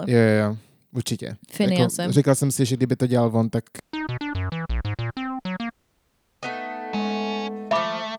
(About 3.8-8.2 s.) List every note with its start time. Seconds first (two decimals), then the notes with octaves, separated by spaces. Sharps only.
3.93 D#4
4.09 B2
4.21 D4
4.35 F#2
4.52 E3
4.69 A#1
4.85 G#2
4.99 A#2
5.17 C4
5.45 F#3
5.60 A#3
6.43 A3 B3 D#4
6.94 G#3 C#4
7.71 E3 F3 A3 E5 B5 D6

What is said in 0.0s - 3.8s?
Jo, jo, jo. Určitě. Phineasem. Jako, říkal jsem si, že kdyby to dělal on, tak,